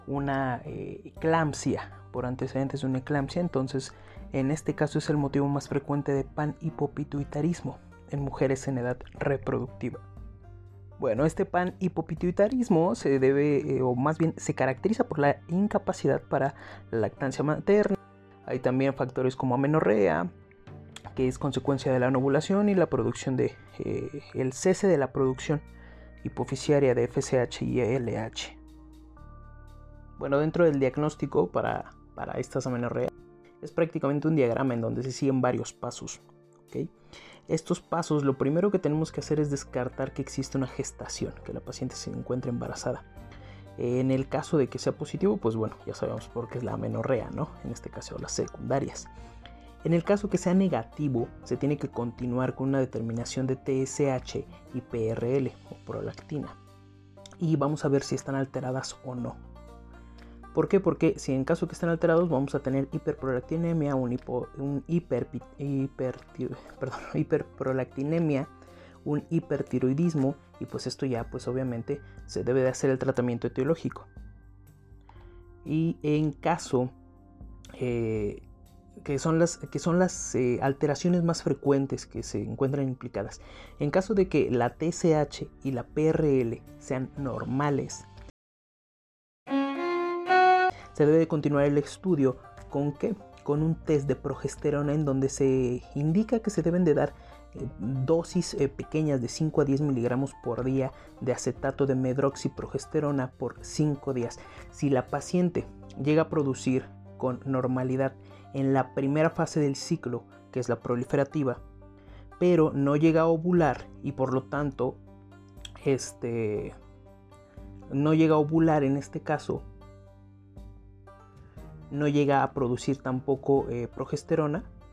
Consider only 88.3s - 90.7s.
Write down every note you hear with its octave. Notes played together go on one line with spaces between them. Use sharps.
C#4
F4
F#4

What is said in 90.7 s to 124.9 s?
se debe de continuar el estudio con qué? Con un test de progesterona en donde se indica que se deben de dar eh, dosis eh, pequeñas de 5 a 10 miligramos por día de acetato de medroxiprogesterona por 5 días. Si la paciente llega a producir con normalidad en la primera fase del ciclo que es la proliferativa, pero no llega a ovular y por lo tanto este no llega a ovular en este caso no llega a producir tampoco eh, progesterona.